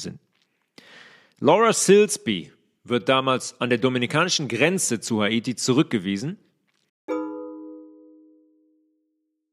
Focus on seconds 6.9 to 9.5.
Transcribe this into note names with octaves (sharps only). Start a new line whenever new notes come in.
D#4 G#4 B4 B5 D#6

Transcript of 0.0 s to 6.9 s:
sind. Laura Silsby, wird damals an der dominikanischen Grenze zu Haiti zurückgewiesen,